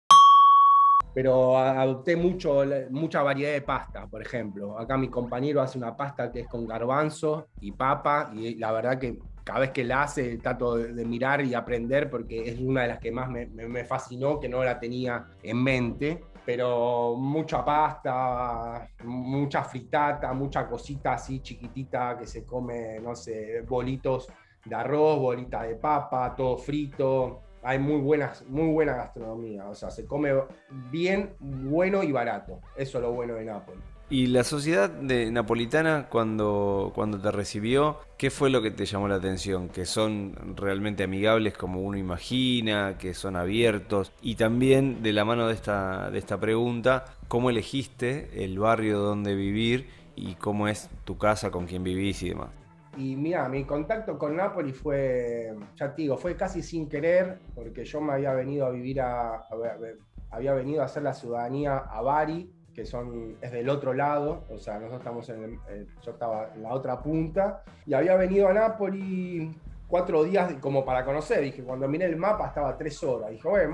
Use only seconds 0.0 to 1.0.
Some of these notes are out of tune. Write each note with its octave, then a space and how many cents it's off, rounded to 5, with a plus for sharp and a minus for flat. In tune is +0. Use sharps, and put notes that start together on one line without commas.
C#6 +15